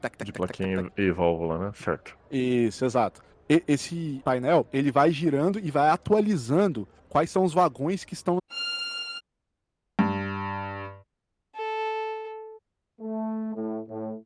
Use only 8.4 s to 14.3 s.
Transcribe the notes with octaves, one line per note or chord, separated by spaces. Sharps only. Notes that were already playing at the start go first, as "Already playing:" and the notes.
F6
G2
A4
A3
A2
A2